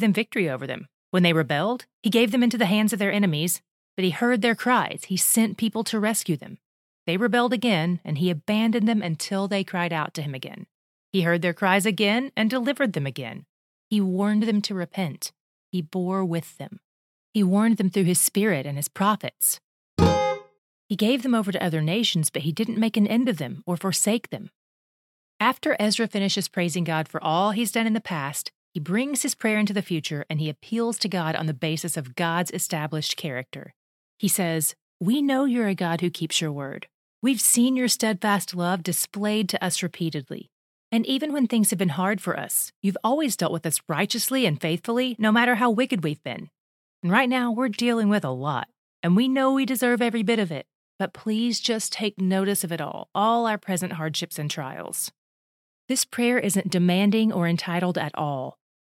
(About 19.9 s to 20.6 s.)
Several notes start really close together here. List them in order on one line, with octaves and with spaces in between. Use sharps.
G#4 A#4 C5